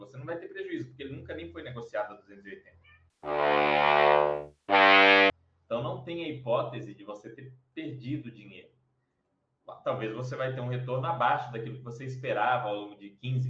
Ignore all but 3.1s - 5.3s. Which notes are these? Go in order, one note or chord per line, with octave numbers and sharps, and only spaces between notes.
D2
G2